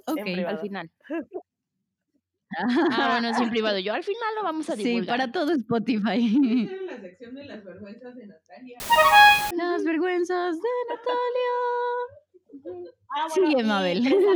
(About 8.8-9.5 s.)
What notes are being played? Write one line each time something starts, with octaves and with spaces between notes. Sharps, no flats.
A#5
D#5
C#6
G#5